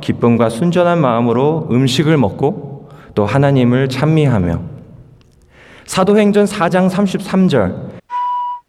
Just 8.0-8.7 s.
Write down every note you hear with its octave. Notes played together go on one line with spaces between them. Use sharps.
B5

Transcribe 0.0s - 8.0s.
기쁨과 순전한 마음으로 음식을 먹고 또 하나님을 찬미하며 사도행전 4장 33절